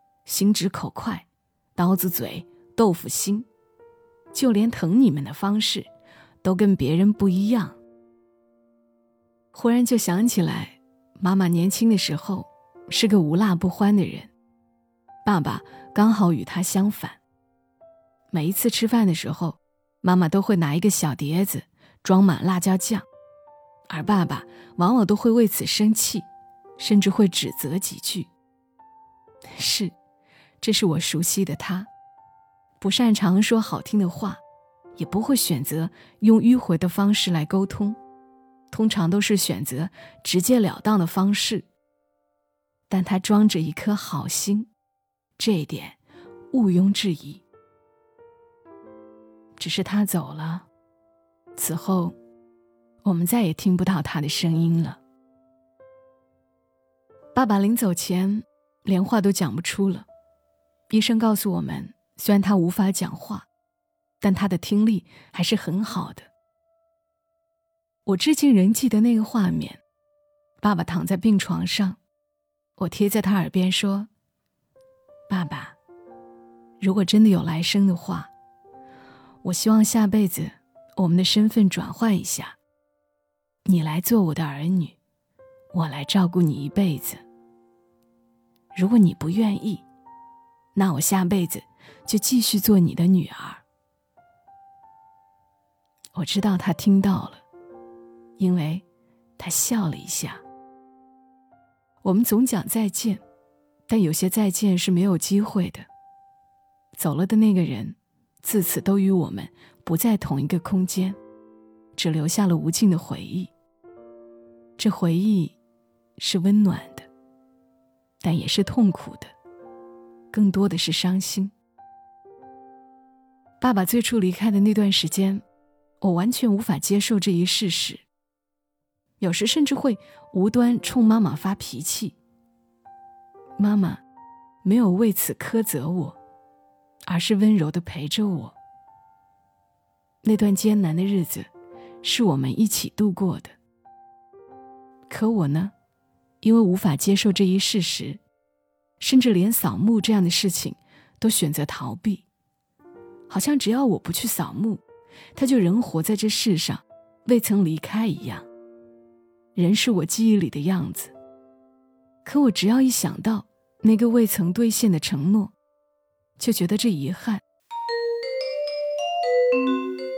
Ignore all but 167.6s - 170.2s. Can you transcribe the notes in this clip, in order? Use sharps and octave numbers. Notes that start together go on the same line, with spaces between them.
A#5
A#4
C5
D5
D5
F5
B4
C4
F#4
C5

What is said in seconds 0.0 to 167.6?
心直口快，刀子嘴豆腐心，就连疼你们的方式，都跟别人不一样。忽然就想起来。妈妈年轻的时候是个无辣不欢的人，爸爸刚好与他相反。每一次吃饭的时候，妈妈都会拿一个小碟子装满辣椒酱，而爸爸往往都会为此生气，甚至会指责几句。是，这是我熟悉的他，不擅长说好听的话，也不会选择用迂回的方式来沟通。通常都是选择直截了当的方式，但他装着一颗好心，这一点毋庸置疑。只是他走了，此后我们再也听不到他的声音了。爸爸临走前连话都讲不出了，医生告诉我们，虽然他无法讲话，但他的听力还是很好的。我至今仍记得那个画面：爸爸躺在病床上，我贴在他耳边说：“爸爸，如果真的有来生的话。”我希望下辈子我们的身份转换一下，你来做我的儿女，我来照顾你一辈子。如果你不愿意，那我下辈子就继续做你的女儿。我知道他听到了，因为他笑了一下。我们总讲再见，但有些再见是没有机会的。走了的那个人。自此都与我们不在同一个空间，只留下了无尽的回忆。这回忆是温暖的，但也是痛苦的，更多的是伤心。爸爸最初离开的那段时间，我完全无法接受这一事实，有时甚至会无端冲妈妈发脾气。妈妈没有为此苛责我。而是温柔的陪着我。那段艰难的日子，是我们一起度过的。可我呢，因为无法接受这一事实，甚至连扫墓这样的事情，都选择逃避。好像只要我不去扫墓，他就仍活在这世上，未曾离开一样。人是我记忆里的样子。可我只要一想到那个未曾兑现的承诺，就觉得这遗憾